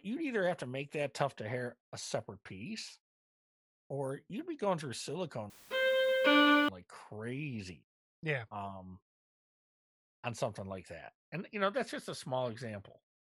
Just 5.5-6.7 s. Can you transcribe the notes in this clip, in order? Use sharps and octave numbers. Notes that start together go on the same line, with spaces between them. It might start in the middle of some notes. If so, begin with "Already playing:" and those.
C5
D4